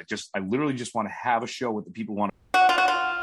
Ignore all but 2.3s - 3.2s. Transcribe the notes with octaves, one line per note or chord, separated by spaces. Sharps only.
F#4
F4
F#4
F4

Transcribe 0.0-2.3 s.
I just I literally just want to have a show with the people who want